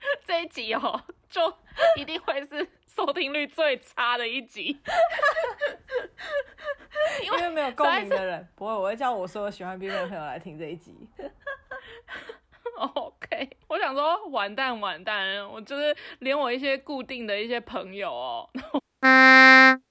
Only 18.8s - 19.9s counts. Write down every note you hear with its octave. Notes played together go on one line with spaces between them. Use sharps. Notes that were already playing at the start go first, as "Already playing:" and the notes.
C4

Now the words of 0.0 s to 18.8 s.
这一集哦，就一定会是收听率最差的一集，因为没有共鸣的人。不会，我会叫我所有喜欢 BigBang 的朋友来听这一集。OK，我想说完蛋完蛋，我就是连我一些固定的一些朋友哦，